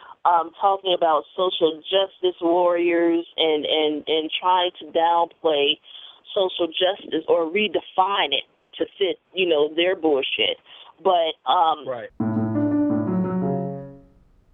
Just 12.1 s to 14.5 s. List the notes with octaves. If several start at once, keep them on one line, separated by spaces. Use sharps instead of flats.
A2
A2
D4
D4
A2
F#3
F#3
C#3